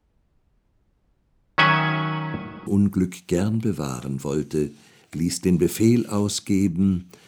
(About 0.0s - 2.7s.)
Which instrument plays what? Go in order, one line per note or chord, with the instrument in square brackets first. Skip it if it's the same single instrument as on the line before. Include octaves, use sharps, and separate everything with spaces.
[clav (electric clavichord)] D#3 F#3 C#4 E5 F#5 G#5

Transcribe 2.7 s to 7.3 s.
Unglück gern bewahren wollte, ließ den Befehl ausgeben,